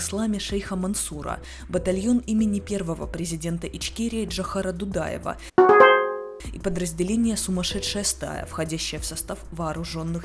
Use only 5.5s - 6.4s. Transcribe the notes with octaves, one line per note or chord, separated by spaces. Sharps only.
F#4
G#4
C5